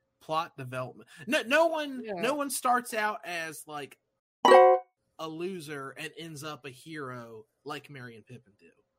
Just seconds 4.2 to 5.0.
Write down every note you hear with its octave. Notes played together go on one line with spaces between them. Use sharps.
F#4 C5 F#5 B5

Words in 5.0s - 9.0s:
a loser and ends up a hero like Merry and Pippin do.